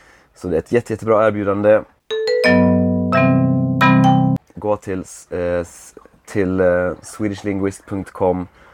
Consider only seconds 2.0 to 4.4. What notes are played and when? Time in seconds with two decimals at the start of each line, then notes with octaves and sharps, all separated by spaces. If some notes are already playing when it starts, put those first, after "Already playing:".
2.11 A4
2.27 B4
2.44 G2 F#3 B3 D#5
3.12 C3 E3 G3 C4 E5
3.81 C3 E3 G3 C4 B5
4.04 G5